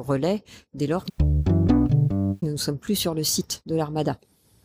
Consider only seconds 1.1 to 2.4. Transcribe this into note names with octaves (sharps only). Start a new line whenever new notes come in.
D2
F#2 E3
B1 B2 B3 D4
B2 D3
G2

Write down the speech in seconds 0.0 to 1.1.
relais dès lors que